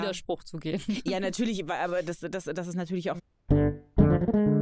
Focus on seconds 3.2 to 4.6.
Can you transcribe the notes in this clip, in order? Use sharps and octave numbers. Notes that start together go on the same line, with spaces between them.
G1 G2 D3
G1 F2 D3 G#3
F3
F3
A#3
G#3
D3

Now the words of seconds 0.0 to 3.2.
Widerspruch zu gehen. Ja, natürlich, aber das, das, das ist natürlich auch mhm.